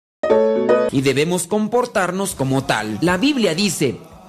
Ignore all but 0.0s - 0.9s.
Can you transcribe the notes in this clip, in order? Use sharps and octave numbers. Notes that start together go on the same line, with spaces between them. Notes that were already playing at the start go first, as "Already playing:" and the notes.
D#5
A3 A4 C#5
B2
B4 D#5